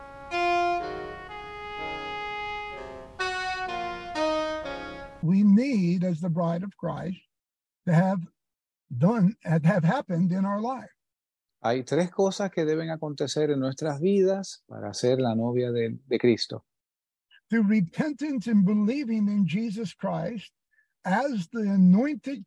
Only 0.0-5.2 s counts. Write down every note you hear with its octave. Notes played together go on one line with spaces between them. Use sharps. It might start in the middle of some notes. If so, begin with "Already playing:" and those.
Already playing: C#4
F4
G#2 D#3 F#3 F#4
G#4
F#2 D#3 F#3
C3 F#3
F#4
A#2 F3 F4
D#4
G#2 F3 C#4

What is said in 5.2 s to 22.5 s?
we need as the bride of Christ to have done, and have happened in our life. Hay tres cosas que deben acontecer en nuestras vidas para ser la novia de, de Cristo. Through repentance and believing in Jesus Christ as the anointed